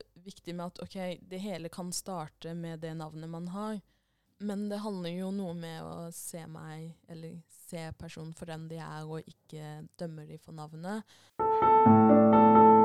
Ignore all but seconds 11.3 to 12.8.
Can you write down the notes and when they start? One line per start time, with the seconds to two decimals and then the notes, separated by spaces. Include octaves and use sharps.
11.39 A4
11.62 A4
11.86 A2
12.09 D4
12.33 A4
12.55 A4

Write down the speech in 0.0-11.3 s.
viktig med at ok, det hele kan starte med det navnet man har. Men det handler jo noe med å se meg, eller se personen for den de er, og ikke dømme de for navnet.